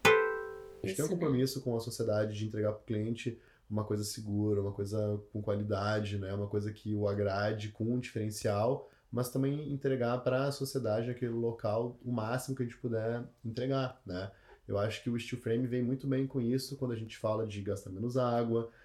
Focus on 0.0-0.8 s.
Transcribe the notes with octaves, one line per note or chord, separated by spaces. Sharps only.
G4 A4 B4 C5